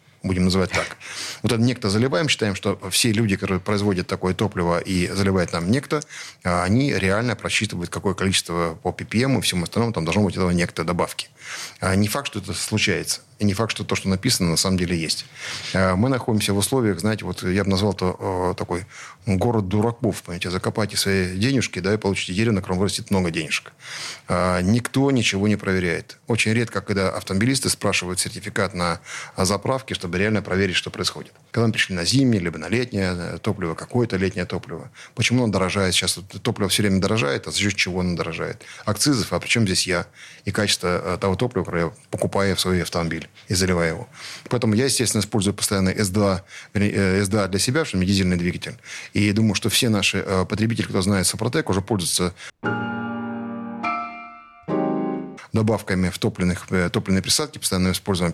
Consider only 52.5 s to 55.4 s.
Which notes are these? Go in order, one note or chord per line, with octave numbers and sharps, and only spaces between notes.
G2 A#2 G#4 F6
F5 D6 E6 C7 D7
D#3 F#3 G#3 C4 G4 C#5